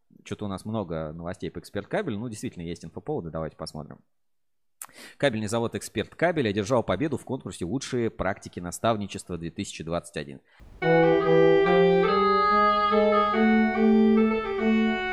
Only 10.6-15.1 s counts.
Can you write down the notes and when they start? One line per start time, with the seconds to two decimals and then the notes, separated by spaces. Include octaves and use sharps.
10.82 E3 F#4
11.03 G4
11.20 G#4
11.25 E3 G4
11.66 F3 G4
12.03 A4
12.08 G3 G#4
12.50 G#3
12.91 G#3 A4
13.13 G#4
13.33 A3 F#4
13.75 A3 G4
14.17 A4
14.31 A4
14.45 G4
14.59 A3 F#4